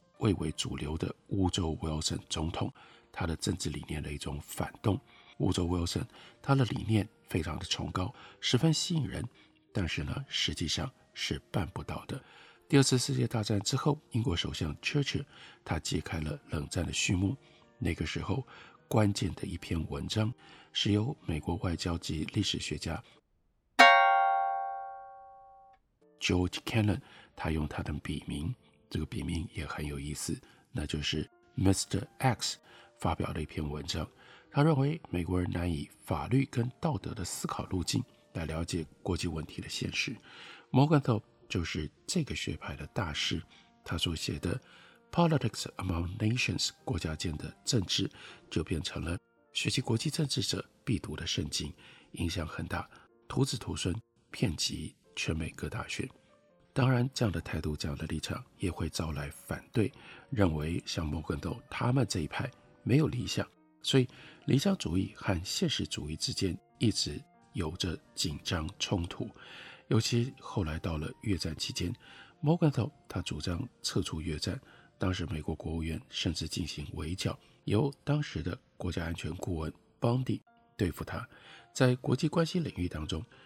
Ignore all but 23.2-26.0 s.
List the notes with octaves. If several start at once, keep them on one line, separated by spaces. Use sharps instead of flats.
C#5 F5 G5 A#5